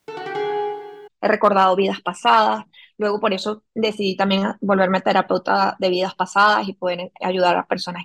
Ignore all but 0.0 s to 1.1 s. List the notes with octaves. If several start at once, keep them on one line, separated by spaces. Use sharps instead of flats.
A4
F#4
G4
G#4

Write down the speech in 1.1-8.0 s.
he recordado vidas pasadas, luego por eso decidí también volverme terapeuta de vidas pasadas y poder ayudar a personas